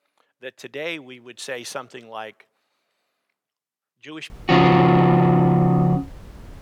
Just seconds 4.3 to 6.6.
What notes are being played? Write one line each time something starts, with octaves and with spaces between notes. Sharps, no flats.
C#3 F3 F#4